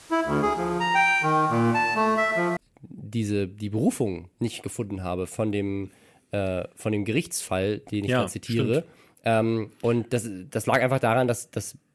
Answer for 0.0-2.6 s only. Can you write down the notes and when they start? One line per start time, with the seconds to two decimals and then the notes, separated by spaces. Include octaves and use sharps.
0.11 E4
0.25 D2
0.42 G#4
0.57 F3
0.80 A#5
0.95 G5
1.23 D#3
1.50 A#2
1.74 A5
1.96 A3
2.17 E5
2.36 F3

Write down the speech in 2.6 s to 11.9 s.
diese, die Berufung nicht gefunden habe von dem, äh, von dem Gerichtsfall, den ich Ja, da zitiere. Ähm, und das, das lag einfach daran, dass, dass